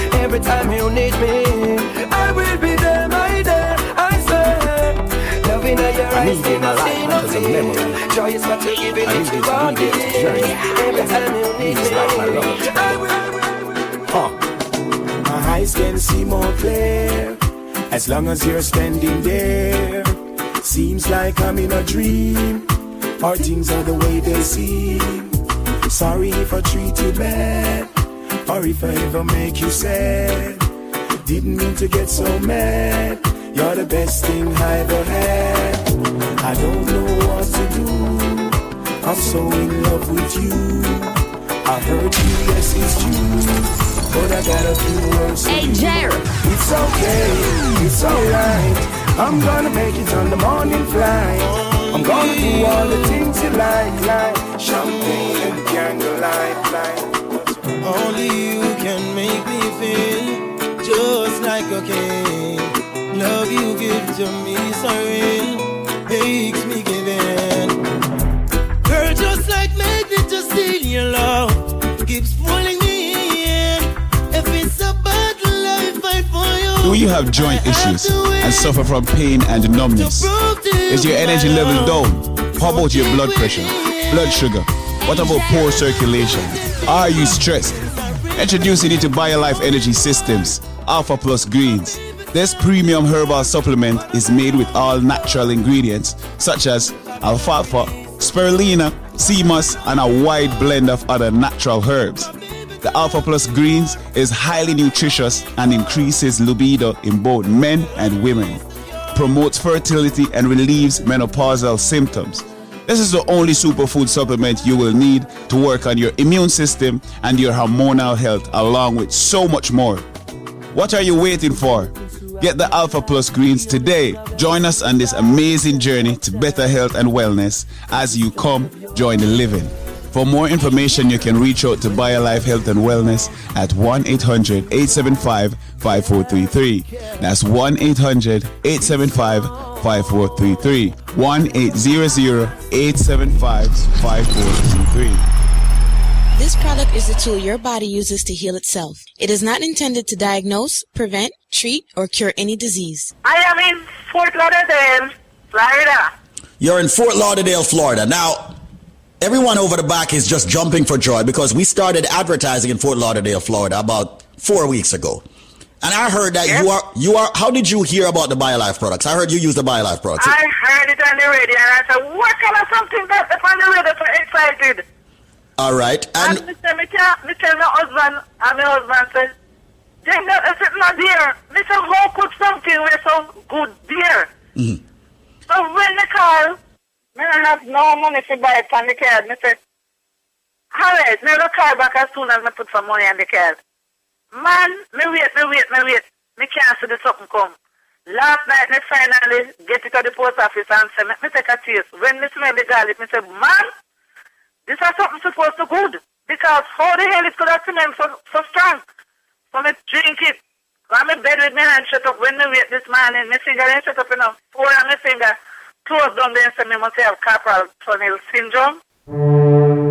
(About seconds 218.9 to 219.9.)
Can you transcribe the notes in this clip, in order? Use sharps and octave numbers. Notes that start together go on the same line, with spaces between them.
D3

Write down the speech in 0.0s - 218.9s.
Every time you need me, I will be there, my dear. I swear. Love in your eyes, need see in my no see life no as a memory. Joy is what you're giving I me need it to throughout be the journey. Every time you need It's like my love. me, I will. Huh. My eyes can see more clear as long as you're standing there. Seems like I'm in a dream, or things are the way they seem. Sorry if I treat you bad, or if I ever make you sad. Didn't mean to get so mad. You're the best thing I ever had. I don't know what to do. I'm so in love with you. I heard you, yes, it's true. But I got a few words Hey, you. Jer. It's okay, it's alright. I'm gonna make it on the morning flight. I'm gonna do all the things you like, like champagne and candlelight, light. Only you can make me feel just like a king. Love you give to me so real, makes me give in. Girl, just like magnet, just steal your love, keeps pulling me in. If it's a battle, I fight for you. Do you have joint issues and suffer from pain and numbness? Is your energy level down? How about your blood pressure, blood sugar? What about poor circulation? Are you stressed? Introducing you to BioLife Energy Systems, Alpha Plus Greens. This premium herbal supplement is made with all natural ingredients such as alfalfa, spirulina, sea moss, and a wide blend of other natural herbs. The Alpha Plus Greens is highly nutritious and increases libido in both men and women, promotes fertility and relieves menopausal symptoms. This is the only superfood supplement you will need to work on your immune system and your hormonal health, along with so much more. What are you waiting for? Get the Alpha Plus Greens today. Join us on this amazing journey to better health and wellness as you come join the living. For more information, you can reach out to BioLife Health and Wellness at 1 800 875 5433. That's 1 800 875 5433. 1 800 875 5433. This product is the tool your body uses to heal itself. It is not intended to diagnose, prevent, treat, or cure any disease. I am in Fort Lauderdale, Florida. You're in Fort Lauderdale, Florida. Now, everyone over the back is just jumping for joy because we started advertising in Fort Lauderdale, Florida about four weeks ago. And I heard that you are, you are, how did you hear about the BioLife products? I heard you use the BioLife products. I heard it on the radio and I said, what kind of something that's up on the radio so excited? All right. And, And me tell me, tell- me tell my husband, and my husband said, then that is it not there. Say, how could something be so good there? Mhm. So when the call, me don't have no money to buy it on the card. Me say, alright, me will call back as soon as I put some money on the card. Man, me wait, me wait, me wait. Me can't see the something come. Last night, me finally get it to the post office and say, me, me take a taste. When me smell the garlic, me say, man, this is something supposed to good. Because how the hell it could have cement so, so strong? So me drink it. I'm in bed with my hand shut up. When me wait this morning, my finger ain't shut up enough. Four on my finger closed down there and say me must have carpal tunnel syndrome.